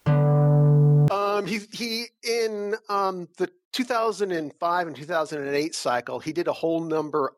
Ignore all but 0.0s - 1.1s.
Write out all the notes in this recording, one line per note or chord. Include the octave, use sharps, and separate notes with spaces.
D3 B3